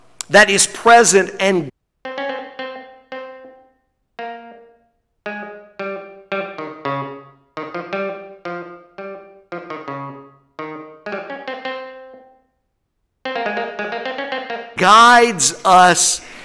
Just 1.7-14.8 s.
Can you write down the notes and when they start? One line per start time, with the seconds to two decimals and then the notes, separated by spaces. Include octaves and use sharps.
2.05 C4
2.18 C#4
2.29 C4
2.59 C4
3.12 C4
4.19 A#3
5.26 G#3
5.79 G3
6.32 G3
6.58 D#3
6.85 C#3
7.57 D#3
7.74 F3
7.93 G3
8.45 F3
8.98 G3
9.52 F3
9.70 D#3
9.88 C#3
10.59 D#3
11.06 G#3
11.12 G3
11.30 C#4
11.48 C4
11.65 C4
13.25 C4
13.36 A#3
13.46 G#3
13.57 A#3
13.79 G#3
13.92 A#3
14.06 C4
14.18 C#4
14.32 C4
14.50 A#3